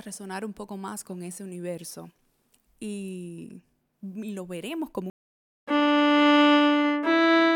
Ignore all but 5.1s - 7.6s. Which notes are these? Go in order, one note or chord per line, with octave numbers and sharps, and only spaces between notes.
D4
E4